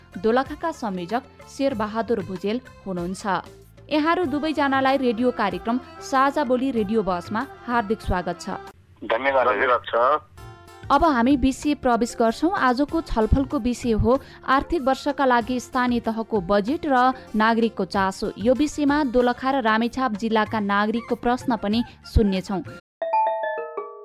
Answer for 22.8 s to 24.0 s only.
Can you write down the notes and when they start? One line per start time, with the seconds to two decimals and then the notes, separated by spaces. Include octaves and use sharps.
23.02 E5
23.13 A5
23.27 E5
23.43 D#5
23.58 A#4
23.77 G#4